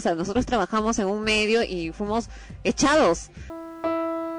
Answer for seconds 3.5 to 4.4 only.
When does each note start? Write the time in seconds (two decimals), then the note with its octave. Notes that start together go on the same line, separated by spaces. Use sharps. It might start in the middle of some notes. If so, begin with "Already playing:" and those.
Already playing: E4
3.84 E4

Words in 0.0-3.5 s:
sea, nosotros trabajamos en un medio y fuimos echados